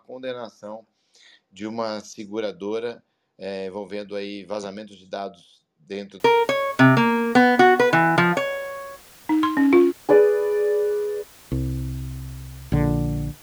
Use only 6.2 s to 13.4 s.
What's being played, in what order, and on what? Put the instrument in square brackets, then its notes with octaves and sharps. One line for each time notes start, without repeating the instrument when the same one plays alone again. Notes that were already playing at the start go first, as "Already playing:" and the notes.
[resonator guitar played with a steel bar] A#4
C#5
C3
A#3
B3
F#4
B4
E3
F3
C#5
[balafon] D#4
C6
C#4
F4
[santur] G#4 B4 D5
[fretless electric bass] C2
A#1 D3